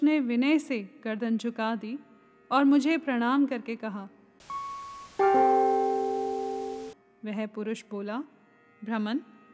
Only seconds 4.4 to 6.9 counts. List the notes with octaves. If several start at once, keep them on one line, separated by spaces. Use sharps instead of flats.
C#6
G4 G5 G#5 D6 F6
C4 A4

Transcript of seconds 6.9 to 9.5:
वह पुरुष बोला, भ्रमण